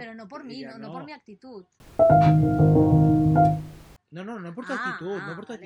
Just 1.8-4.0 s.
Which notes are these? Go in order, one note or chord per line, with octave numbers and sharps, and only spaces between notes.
E5
G#1 F5
D#3
G#1
G#1
D#3
G#1
G#1
G#1
F5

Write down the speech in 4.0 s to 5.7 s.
No, no, no por tu Ah, actitud, ah, no por tu vale.